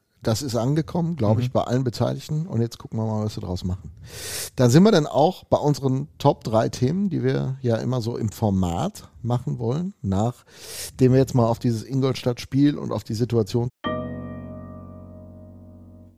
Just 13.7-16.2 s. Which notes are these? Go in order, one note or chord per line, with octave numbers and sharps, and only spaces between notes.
F#1 B3 D#5 D6 A#6 G7